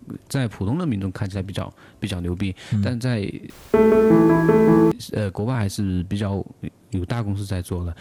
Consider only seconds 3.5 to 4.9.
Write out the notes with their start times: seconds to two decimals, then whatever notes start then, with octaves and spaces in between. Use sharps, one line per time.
3.74 A3
3.92 A3
4.10 E3
4.29 E4
4.49 A3
4.67 E3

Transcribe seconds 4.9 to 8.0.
呃国外还是比较有大公司在做了。